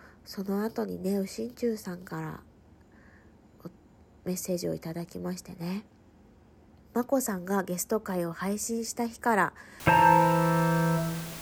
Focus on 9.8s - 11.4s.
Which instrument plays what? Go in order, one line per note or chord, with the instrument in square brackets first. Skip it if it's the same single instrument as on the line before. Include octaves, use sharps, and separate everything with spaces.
[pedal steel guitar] E3 C5 A5 A#5